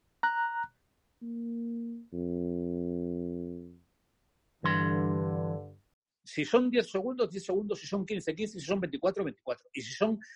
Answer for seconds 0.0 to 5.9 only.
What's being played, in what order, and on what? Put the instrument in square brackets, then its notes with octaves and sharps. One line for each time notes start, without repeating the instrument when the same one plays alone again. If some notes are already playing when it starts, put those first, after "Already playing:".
[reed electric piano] A#5 F#6
[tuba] A#3
F2
[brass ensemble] G2 D3 [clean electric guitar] E3 C6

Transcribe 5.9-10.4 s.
Si son 10 segundos, 10 segundos, si son 15, 15, si son 24, 24. Y si son